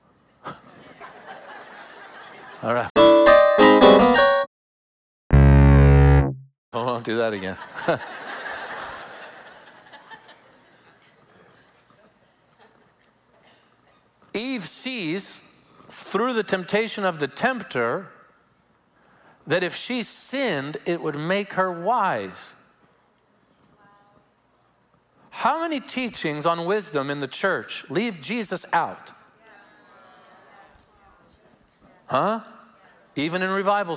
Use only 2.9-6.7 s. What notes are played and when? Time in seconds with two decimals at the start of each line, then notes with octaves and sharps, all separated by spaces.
2.96 A3 D4 E4
3.26 D5 D#5 G5 A5 C6
3.58 G#3 C4 D#4 A#5 B5
3.81 G3 G#3 B3 C4 F#4
3.99 A#3 B3
4.14 C#5 F#5 G5 A#5
5.33 C#2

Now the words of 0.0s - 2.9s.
All right,